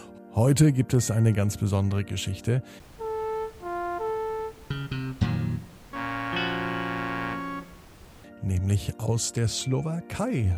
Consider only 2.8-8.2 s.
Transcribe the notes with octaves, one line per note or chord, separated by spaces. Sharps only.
A4
F4
A4
C#3
C3
F2 A#2 D#3 F#3
A#2 C#4
F3 F#4